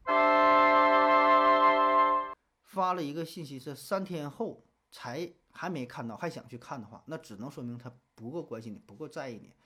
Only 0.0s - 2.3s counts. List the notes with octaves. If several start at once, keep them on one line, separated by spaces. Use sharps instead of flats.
D4 G4 C5 E5 A5 C6